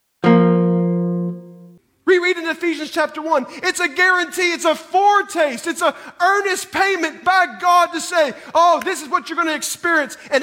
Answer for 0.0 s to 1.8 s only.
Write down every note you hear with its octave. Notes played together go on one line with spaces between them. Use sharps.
F3 A#3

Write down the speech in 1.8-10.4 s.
Reread in Ephesians chapter 1. It's a guarantee, it's a foretaste, it's an earnest payment by God to say, oh, this is what you're going to experience an